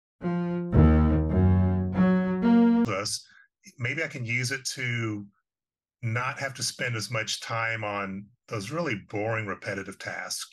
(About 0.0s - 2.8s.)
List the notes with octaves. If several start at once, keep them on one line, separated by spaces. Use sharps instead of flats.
F3
D#2
F#2
F#3
A#3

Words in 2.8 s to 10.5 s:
to us. Maybe I can use it to not have to spend as much time on those really boring, repetitive tasks.